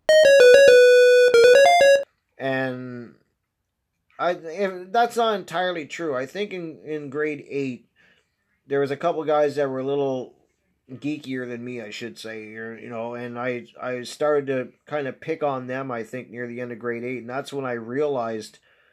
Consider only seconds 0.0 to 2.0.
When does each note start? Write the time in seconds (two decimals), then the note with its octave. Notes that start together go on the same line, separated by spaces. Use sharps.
0.09 D#5
0.25 C#5
0.40 B4
0.54 C#5
0.68 B4
1.34 A#4
1.44 B4
1.55 C#5
1.66 F5
1.81 C#5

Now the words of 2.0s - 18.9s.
And I if that's not entirely true. I think in in grade eight there was a couple guys that were a little geekier than me, I should say, or you know, and I I started to kind of pick on them. I think near the end of grade eight, and that's when I realized